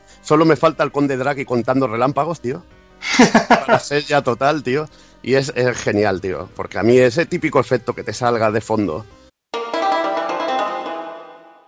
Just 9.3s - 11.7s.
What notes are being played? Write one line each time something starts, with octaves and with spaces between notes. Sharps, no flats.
A#3
E4
G4
E4
G3
E3
F3
E4
C4
G#3
F3
E3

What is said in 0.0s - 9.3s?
solo me falta el conde Draki contando relámpagos, tío. para ser ya total, tío. Y es, es genial, tío, porque a mí ese típico efecto que te salga de fondo